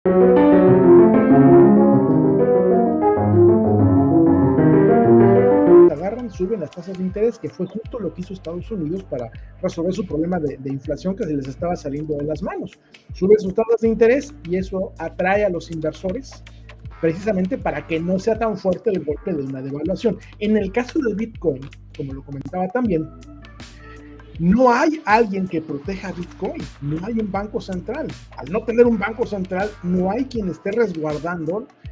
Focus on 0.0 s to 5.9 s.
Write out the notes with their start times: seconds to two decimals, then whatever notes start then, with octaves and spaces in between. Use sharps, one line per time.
0.05 F#3
0.21 B3
0.36 D4
0.52 F#3
0.67 C3
0.83 F3
0.98 A3
1.14 C4
1.30 C#3
1.46 F3
1.61 G#3
1.77 C#4
1.92 C3
2.08 D#3
2.24 G3
2.39 B3
2.55 F#3
2.70 A#3
2.86 D#4
3.02 G#4
3.17 G#2
3.33 F3
3.48 A3
3.64 G#2
3.79 F#2
3.95 C#3
4.11 E3
4.26 F#2
4.42 C3
4.58 D#3
4.73 G3
4.88 A#3
5.04 A#2
5.20 G3
5.35 B3
5.51 D4
5.67 F3